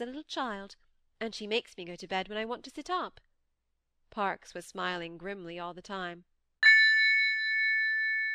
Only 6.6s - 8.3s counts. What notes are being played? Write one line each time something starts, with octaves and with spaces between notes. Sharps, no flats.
A6 C#7